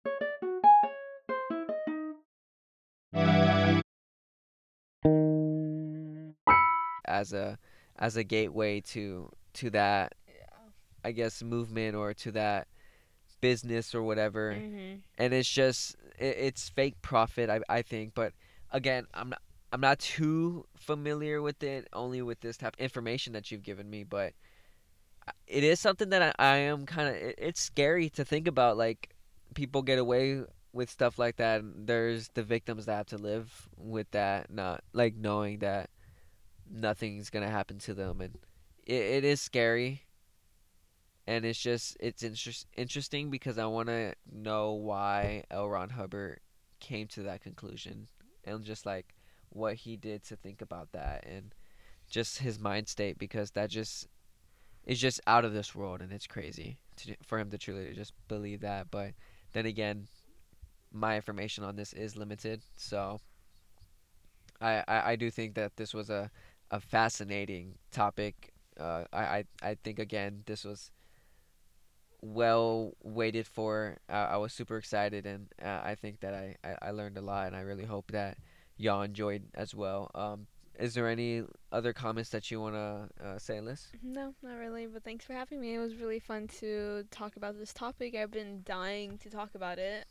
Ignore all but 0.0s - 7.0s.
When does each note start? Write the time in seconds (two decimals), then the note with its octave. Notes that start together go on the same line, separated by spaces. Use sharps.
0.05 C#5
0.21 D5
0.42 F#4
0.64 G#5
0.83 C#5
1.29 C5
1.50 E4
1.69 D#5
1.87 D#4
3.12 G2 E3 E5 F#5 D6 G#6
5.05 D#3
6.47 B5 E6 C#7